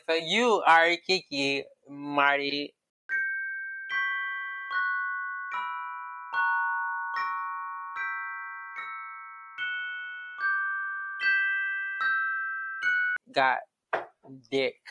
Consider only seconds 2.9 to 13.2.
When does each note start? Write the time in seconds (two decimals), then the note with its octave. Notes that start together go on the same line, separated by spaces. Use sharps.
3.09 G6 A#6 C#7
3.90 C#6 G6 B6 D7 G7
4.71 C#6 F#6 A#6
5.52 B5 E6 A#6 D7
6.33 A#5 C#6 F#6
7.14 C#6 E6 A#6 D7
7.96 E6 G6 B6 D7
8.76 E6 A#6 C#7
9.58 F#6 C#7 E7 G7
10.38 D6 G6 C#7
11.20 G6 B6 E7 G7
12.01 E6 G6 A#6
12.82 F#6 C#7 F#7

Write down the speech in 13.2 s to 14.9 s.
got dick.